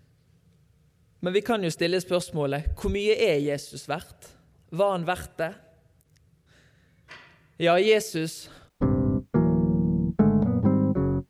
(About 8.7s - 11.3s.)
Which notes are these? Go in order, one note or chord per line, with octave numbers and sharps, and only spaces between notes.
D#1 G#1 G2 C3
D1 E3 F#3 A#3
G#1 D3 G#3 A3
F#2 A#2 A#3 B3
G#2 D#3 G3 C4
F#1 C#2 C#3 F#3